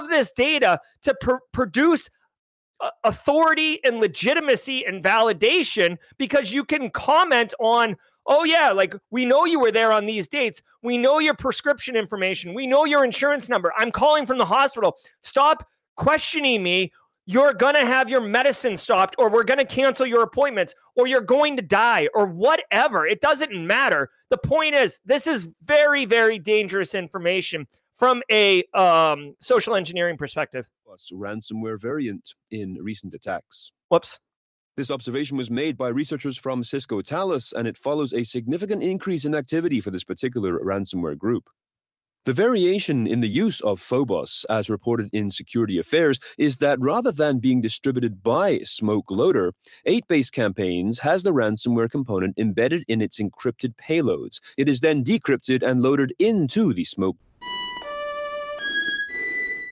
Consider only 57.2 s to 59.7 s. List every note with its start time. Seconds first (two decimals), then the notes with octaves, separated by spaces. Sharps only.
57.43 B5
57.84 D5
58.61 G#6
59.11 B6